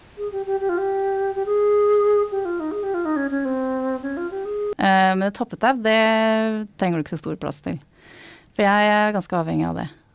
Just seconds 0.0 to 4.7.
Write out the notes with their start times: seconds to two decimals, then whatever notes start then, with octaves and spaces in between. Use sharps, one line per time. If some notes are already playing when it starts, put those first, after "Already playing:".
0.18 G#4
0.32 G4
0.46 G4
0.60 G4
0.69 F4
0.78 G4
1.35 G4
1.46 G#4
2.31 G4
2.45 F4
2.60 D#4
2.72 G#4
2.83 G4
2.94 F4
3.05 D#4
3.16 C#4
3.31 C#4
3.45 C4
4.02 C#4
4.17 F4
4.31 G4
4.45 G#4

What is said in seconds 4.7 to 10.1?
Uh, men et hoppetau, det trenger du ikke så stor plass til. For jeg er ganske avhengig av det.